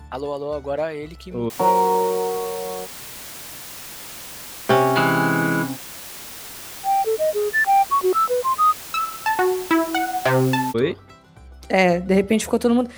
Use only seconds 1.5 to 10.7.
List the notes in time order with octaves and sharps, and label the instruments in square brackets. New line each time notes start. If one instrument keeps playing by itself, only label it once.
[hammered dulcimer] F#3 A#4
[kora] C3 C#4
[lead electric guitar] E3 G#3
[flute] G5
A4
D#5
G#4
A6
G5
C#6
F#4
E6
B4
C6
D#6
[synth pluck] E6
A5
F#4
E4
F#5
C3
A5